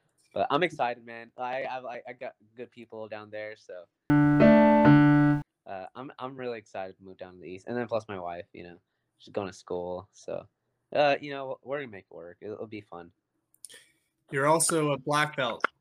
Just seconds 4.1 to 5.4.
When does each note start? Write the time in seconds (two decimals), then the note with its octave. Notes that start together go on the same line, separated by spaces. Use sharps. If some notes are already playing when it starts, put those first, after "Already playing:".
Already playing: D3
4.40 A3 D4
4.85 D3